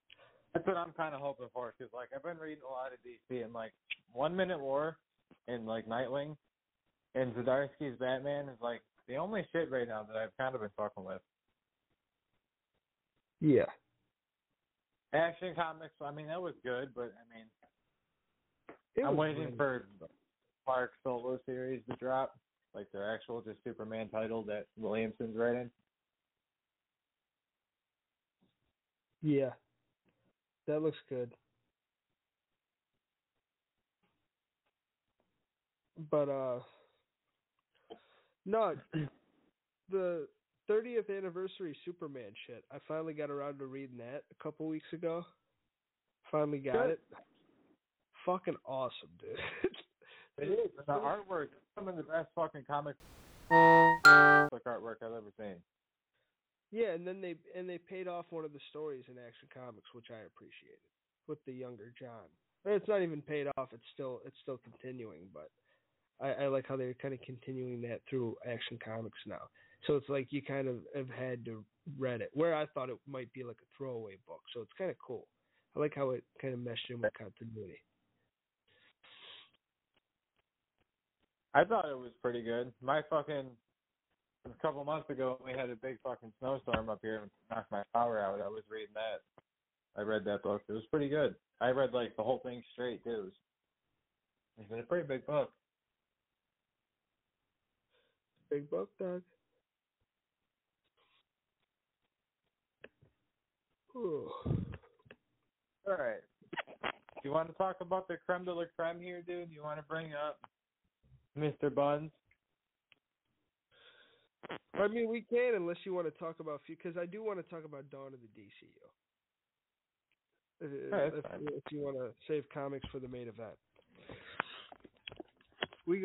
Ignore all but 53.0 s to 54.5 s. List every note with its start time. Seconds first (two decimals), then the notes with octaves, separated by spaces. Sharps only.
53.51 E3 A#5
54.05 D3 G4 F6